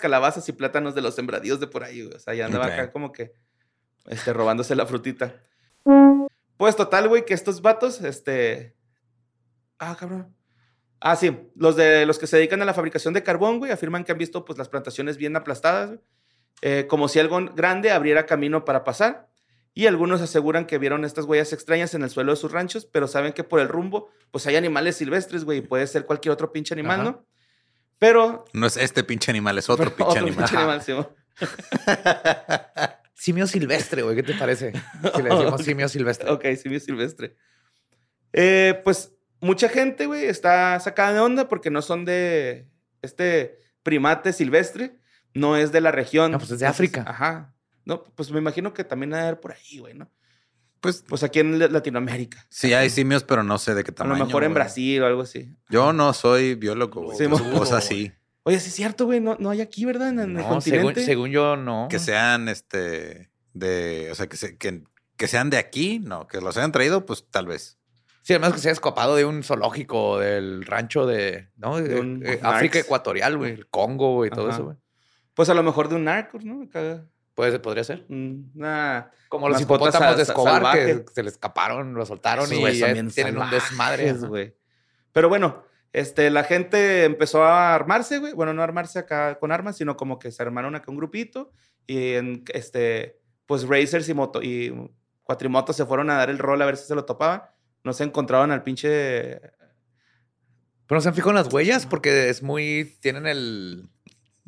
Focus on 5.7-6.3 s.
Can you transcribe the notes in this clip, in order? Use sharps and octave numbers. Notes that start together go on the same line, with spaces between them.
C#4